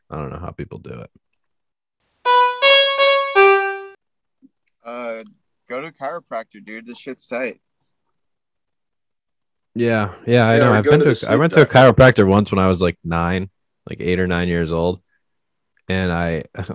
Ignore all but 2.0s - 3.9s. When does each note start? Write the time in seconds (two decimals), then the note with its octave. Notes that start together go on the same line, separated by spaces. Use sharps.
2.26 B4
2.62 C#5
2.99 C#5
3.36 G4